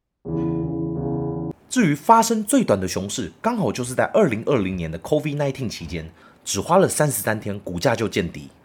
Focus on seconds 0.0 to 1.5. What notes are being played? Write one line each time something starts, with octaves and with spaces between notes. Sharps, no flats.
E2 C#3 E3
E2 C#3 E3
E2 C#3 E3
C#3 E3